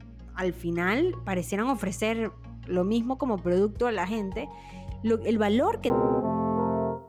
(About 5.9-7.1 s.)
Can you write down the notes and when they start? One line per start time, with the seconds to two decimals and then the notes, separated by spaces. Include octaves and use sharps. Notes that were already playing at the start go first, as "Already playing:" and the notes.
Already playing: C#2 B2 G#3 C4 A#4
6.19 F2 C3 F3 A3
6.56 A#4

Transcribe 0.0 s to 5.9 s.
al final parecieran ofrecer lo mismo como producto a la gente, el valor que